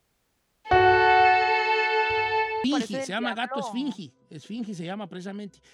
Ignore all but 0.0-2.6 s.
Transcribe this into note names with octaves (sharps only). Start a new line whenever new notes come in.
F#4 A4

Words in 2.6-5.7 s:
Esfinge, parece se llama gato diablo. esfinge. Esfinge se llama precisamente.